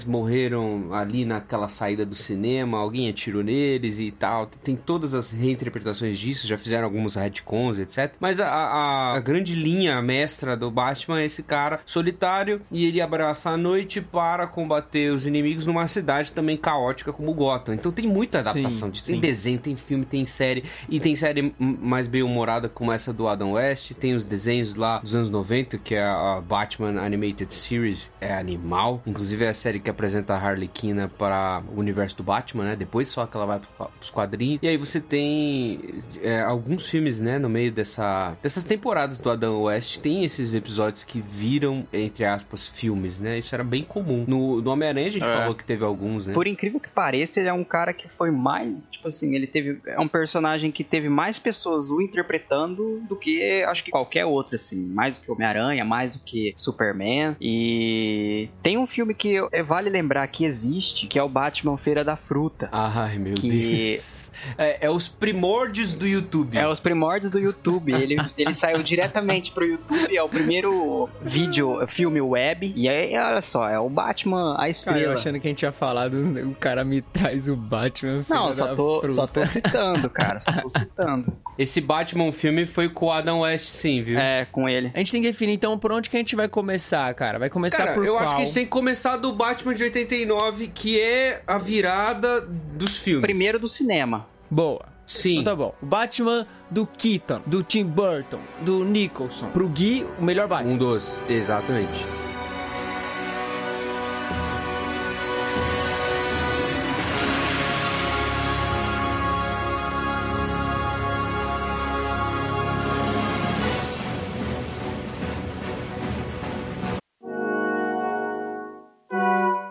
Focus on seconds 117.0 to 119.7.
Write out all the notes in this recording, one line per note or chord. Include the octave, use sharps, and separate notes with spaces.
G#1 G#2 A#3 F#4
G3 F#4 B4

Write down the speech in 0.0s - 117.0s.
morreram ali naquela saída do cinema, alguém atirou neles e tal. Tem todas as reinterpretações disso, já fizeram alguns retcons, etc. Mas a, a, a grande linha mestra do Batman é esse cara solitário e ele abraça a noite para combater os inimigos numa cidade também caótica como Gotham. Então tem muita adaptação Sim, disso. Tem sim. desenho, tem filme, tem série. E tem série mais bem humorada como essa do Adam West. Tem os desenhos lá dos anos 90, que é a Batman Animated Series. É animal. Inclusive é a série que apresenta a Harley Quinn para o universo do Batman, né? Depois só que ela vai pro- pros quadrinhos. E aí você tem é, alguns filmes, né? No meio dessa, dessas temporadas do Adam West. Tem esses episódios que viram, entre aspas, filmes, né? Isso era bem comum. No, no Homem-Aranha a gente É. falou que teve alguns, né? Por incrível que pareça, ele é um cara que foi mais, tipo assim, ele teve é um personagem que teve mais pessoas o interpretando do que acho que qualquer outro assim, mais do que Homem-Aranha, mais do que Superman. E tem um filme que é, vale lembrar que existe, que é o Batman Feira da Fruta. Ai, meu Que- Deus. É, é os primórdios do YouTube. É os primórdios do YouTube. Ele, ele saiu diretamente pro YouTube. É o primeiro vídeo, filme web. E aí, olha só, é o Batman, a Cara, eu estrela. achando que a gente ia falar dos... O cara me traz o Batman. Não, só tô, fruta. só tô citando, cara. Só tô citando. Esse Batman filme foi com o Adam West, sim, viu? É, com ele. A gente tem que definir, então, por onde que a gente vai começar, cara? Vai começar Cara, por eu qual? acho que a gente tem que começar do Batman de 89, que é a virada dos filmes. Primeiro do cinema. Boa. Sim. Então tá bom. O Batman do Keaton, do Tim Burton, do Nicholson. Pro Gui, o melhor Batman. Um dos, exatamente.